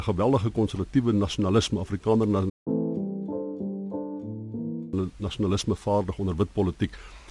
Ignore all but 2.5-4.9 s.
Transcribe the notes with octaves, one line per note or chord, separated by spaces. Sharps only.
E3 A3 C4 E4
G3
D4 A4 C5
G3
D4 A4 C5
A2
E3 A#3